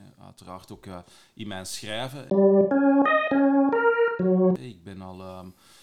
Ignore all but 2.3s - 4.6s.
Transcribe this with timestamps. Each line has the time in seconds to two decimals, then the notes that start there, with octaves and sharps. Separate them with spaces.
2.31 G3
2.71 C#4
3.06 D#5
3.31 C#4
3.72 A#4
4.19 F#3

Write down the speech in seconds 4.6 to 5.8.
Ik ben al